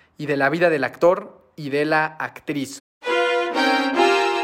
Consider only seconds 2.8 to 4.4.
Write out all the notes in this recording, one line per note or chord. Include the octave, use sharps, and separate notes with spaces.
F4 B4
C4 C#4 D#4 A#4 G5
F4 G4 A#4 G#5 A#5 E6